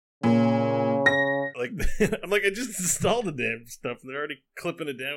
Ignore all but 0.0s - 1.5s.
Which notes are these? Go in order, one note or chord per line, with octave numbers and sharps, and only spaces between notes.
A#2 C#3
A#6